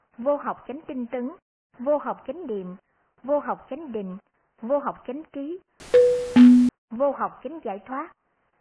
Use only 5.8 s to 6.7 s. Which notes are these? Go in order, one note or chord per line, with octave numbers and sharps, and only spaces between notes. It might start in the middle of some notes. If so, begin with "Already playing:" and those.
B4
B3